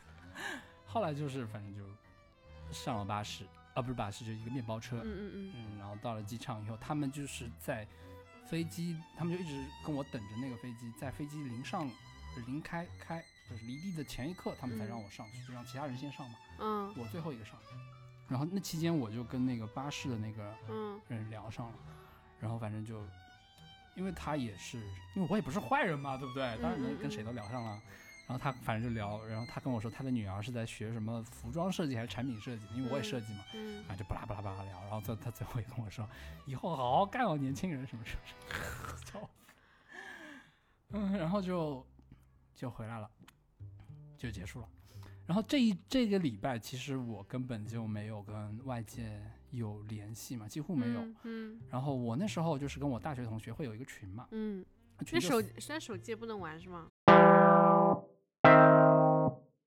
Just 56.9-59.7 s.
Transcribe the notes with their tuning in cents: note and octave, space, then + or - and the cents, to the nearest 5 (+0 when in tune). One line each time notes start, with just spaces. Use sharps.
E3 +40 G3 +5
D#3 +0 C4 +0 E5 +0